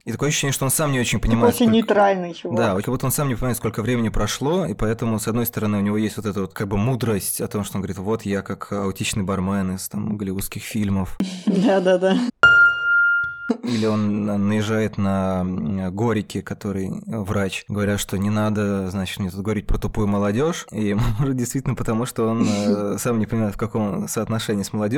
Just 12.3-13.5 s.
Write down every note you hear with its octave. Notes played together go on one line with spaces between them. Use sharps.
F6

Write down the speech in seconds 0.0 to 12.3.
и такое ощущение, что он сам не очень понимает. Очень сколько... нейтральный чувак. Да, как будто он сам не понимает, сколько времени прошло, и поэтому, с одной стороны, у него есть вот эта вот как бы мудрость о том, что он говорит, вот я как аутичный бармен из там голливудских фильмов. Да-да-да.